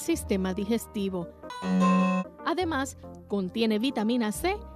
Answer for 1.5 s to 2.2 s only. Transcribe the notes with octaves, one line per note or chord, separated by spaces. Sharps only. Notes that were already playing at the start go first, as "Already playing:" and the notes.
Already playing: B4
F#2
F#3 C5
F#3